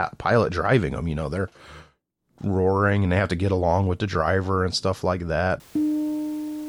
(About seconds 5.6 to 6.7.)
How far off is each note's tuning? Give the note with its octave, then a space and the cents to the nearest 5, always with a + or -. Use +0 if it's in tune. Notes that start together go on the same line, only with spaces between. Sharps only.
D#4 -45